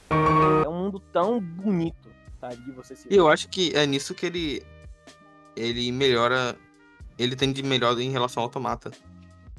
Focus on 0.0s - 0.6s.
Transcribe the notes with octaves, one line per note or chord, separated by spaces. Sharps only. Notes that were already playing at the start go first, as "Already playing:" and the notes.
D#3 C#6
D#3 C#6
F#3 D#6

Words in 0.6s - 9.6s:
É um mundo tão bonito, sabe? De você se. Eu acho que é nisso que ele. Ele melhora. Ele tem de melhor em relação ao Automata.